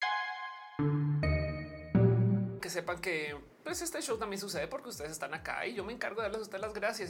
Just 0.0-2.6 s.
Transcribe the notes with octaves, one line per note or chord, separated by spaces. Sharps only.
F#5 G#5 C6 G#6 C7
D3
D#2 D#5 C#7
A#2 F#3 G3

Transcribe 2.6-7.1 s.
que sepan que pues este show también sucede porque ustedes están acá y yo me encargo de darles a ustedes las gracias.